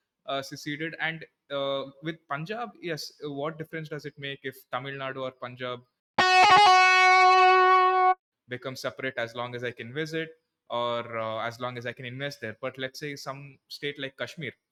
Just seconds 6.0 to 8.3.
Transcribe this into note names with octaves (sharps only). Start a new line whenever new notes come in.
F#4
G#4
F#4
G#4
F#4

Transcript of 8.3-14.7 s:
become separate as long as I can visit or uh, as long as I can invest there? But let's say some state like Kashmir,